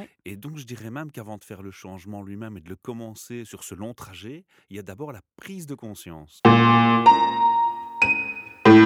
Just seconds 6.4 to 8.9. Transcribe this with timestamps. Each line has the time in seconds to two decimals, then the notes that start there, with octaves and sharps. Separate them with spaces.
6.45 A#2
7.06 A#5
8.02 D#7
8.65 A2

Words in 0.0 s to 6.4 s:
Et donc je dirais même qu'avant de faire le changement lui-même et de le commencer sur ce long trajet, il y a d'abord la prise de conscience.